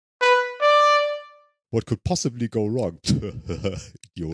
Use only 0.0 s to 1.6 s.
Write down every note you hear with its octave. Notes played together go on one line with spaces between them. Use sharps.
B4
D5